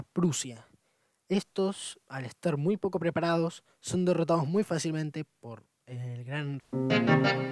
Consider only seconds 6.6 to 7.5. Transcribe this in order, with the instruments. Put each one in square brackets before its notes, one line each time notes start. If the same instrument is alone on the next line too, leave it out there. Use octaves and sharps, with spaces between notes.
[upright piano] C3
[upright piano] A#2 [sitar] F3 G#3
[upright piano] C3 [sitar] D#3 G3
[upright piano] C3 [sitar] G3 A#3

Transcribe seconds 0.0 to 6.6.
Prusia. Estos, al estar muy poco preparados, son derrotados muy fácilmente por el gran